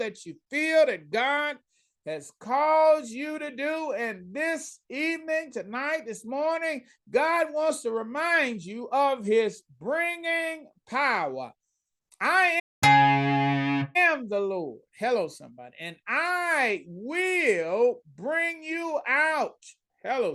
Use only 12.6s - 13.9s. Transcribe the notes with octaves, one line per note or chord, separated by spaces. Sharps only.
C#3 G#4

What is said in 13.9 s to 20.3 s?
am the Lord. Hello, somebody. And I will bring you out. Hello,